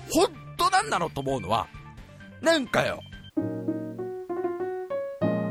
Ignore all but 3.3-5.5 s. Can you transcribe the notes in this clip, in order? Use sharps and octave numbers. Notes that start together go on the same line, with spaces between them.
A#2 F#3 A#3 C#4 D#4
D#4
F#4
F4
F#4
F4
F#4
C#5
A#2 F3 G#3 C#4 D#5